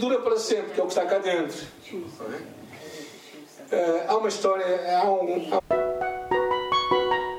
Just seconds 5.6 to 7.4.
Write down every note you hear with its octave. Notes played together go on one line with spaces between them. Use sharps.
F#4 B4 E5
F#5
F#4 B4 A#5
B5
C#6
F#4 B4 B5
A#5